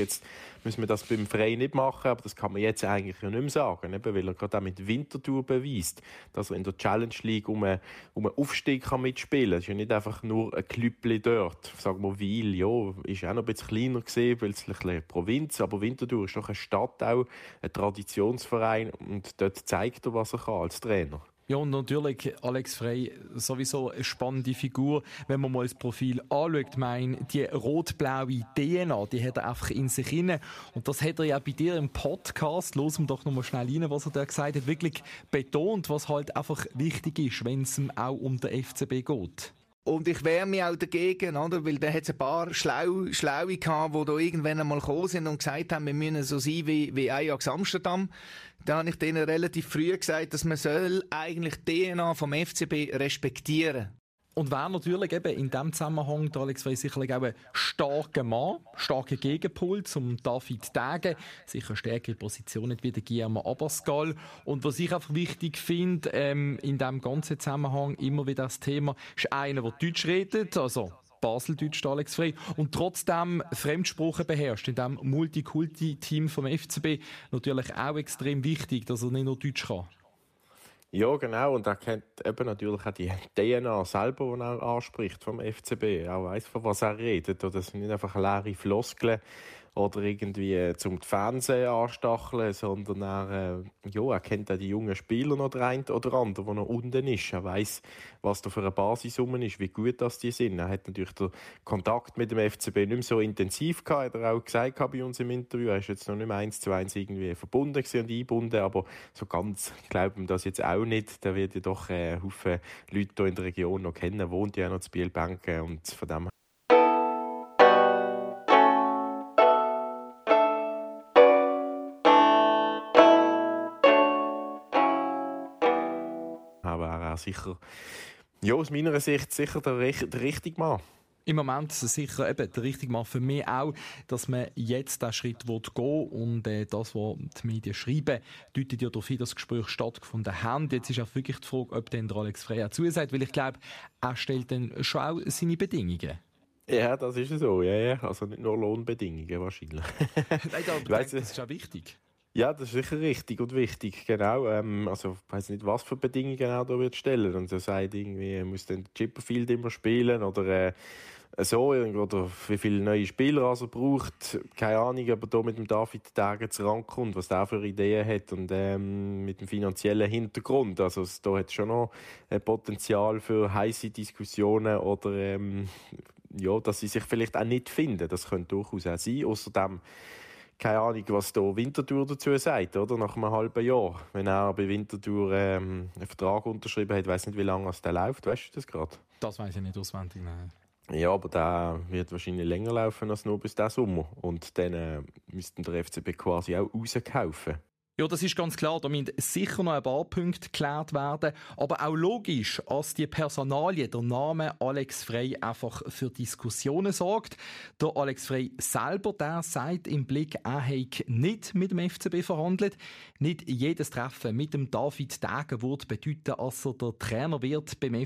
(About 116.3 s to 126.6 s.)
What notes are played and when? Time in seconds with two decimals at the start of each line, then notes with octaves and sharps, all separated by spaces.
116.70 B3 E4 A4
117.59 B2 G3 B3 F#4
118.48 A3 C#4 F#4 A4
119.38 B3 F#4 A4 E5
120.27 A3 D4 A4 E5
121.16 C#4 F#4 B4 D5
122.05 E3 A3 D4
122.95 B2 A3 E4
123.84 A3 D4 F#4 C#5
124.73 C#3 F#3 C#4 E4
125.62 E3 G3 B3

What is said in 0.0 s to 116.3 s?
Jetzt müssen wir das beim Frey nicht machen, aber das kann man jetzt eigentlich ja nicht mehr sagen, eben, weil er gerade auch mit Winterthur beweist, dass er in der Challenge League um einen, um einen Aufstieg kann mitspielen kann. Es ist ja nicht einfach nur ein Klüppli dort. Sagen wir, Weil, ja, ist auch noch ein bisschen kleiner gesehen, weil es ein bisschen Provinz, aber Winterthur ist doch eine Stadt auch, ein Traditionsverein und dort zeigt er, was er kann als Trainer. Ja, und natürlich Alex Frey, sowieso eine spannende Figur. Wenn man mal das Profil anschaut, mein, die rot-blaue DNA, die hat er einfach in sich inne. Und das hat er ja bei dir im Podcast, los wir doch nochmal schnell rein, was er da gesagt hat, wirklich betont, was halt einfach wichtig ist, wenn es auch um den FCB geht. Und ich wehre mich auch dagegen, oder? Weil da hat es ein paar Schlau Schlaue gehabt, die da irgendwann einmal gekommen sind und gesagt haben, wir müssen so sein wie, wie Ajax Amsterdam. Da habe ich denen relativ früh gesagt, dass man soll eigentlich DNA vom FCB respektieren. Und wer natürlich eben in dem Zusammenhang, der Alex Frey sicherlich auch ein starker Mann, starker Gegenpol zum David Degen, sicher stärkere Position nicht wie der Guillermo Abascal. Und was ich einfach wichtig finde, ähm, in dem ganzen Zusammenhang immer wieder das Thema, ist einer, der Deutsch redet, also Baseldeutsch, Alex Frey, und trotzdem Fremdsprachen beherrscht, in dem Multikulti-Team vom FCB, natürlich auch extrem wichtig, dass er nicht nur Deutsch kann. Ja, genau. Und er kennt eben natürlich auch die DNA selber, die er anspricht vom FCB. Er weiß, von was er redet. Oder das sind nicht einfach leere Floskeln oder irgendwie äh, zum Fernsehen anstacheln, sondern er, äh, ja, er kennt auch die jungen Spieler noch der eine oder andere, der noch unten ist. Er weiß, was da für eine Basis ist, wie gut das die sind. Er hat natürlich den Kontakt mit dem FCB nicht mehr so intensiv gehabt, hat er auch gesagt bei uns im Interview. Er ist jetzt noch nicht mehr eins zu eins irgendwie verbunden und eingebunden, aber so ganz glauben wir das jetzt auch nicht. Da wird ja doch äh, Haufen Leute hier in der Region noch kennen, wohnt ja noch zu Bielbanken und von dem